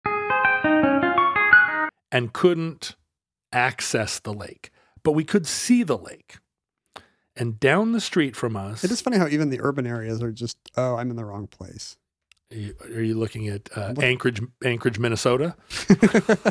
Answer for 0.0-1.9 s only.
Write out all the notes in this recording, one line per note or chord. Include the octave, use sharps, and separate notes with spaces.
G#4
C5
G5
D#4
C#4
F4
C#6
G#4
F#6
D#4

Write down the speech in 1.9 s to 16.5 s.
and couldn't access the lake. But we could see the lake. And down the street from us, It is funny how even the urban areas are just, oh, I'm in the wrong place. Are you, are you looking at uh, Anchorage, Anchorage, Minnesota?